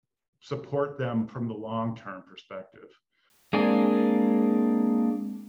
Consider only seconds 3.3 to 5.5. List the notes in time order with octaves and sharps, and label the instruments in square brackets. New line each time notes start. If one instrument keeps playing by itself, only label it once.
[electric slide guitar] G#3 A#3 C4 D4 G#5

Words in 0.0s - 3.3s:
support them from the long term perspective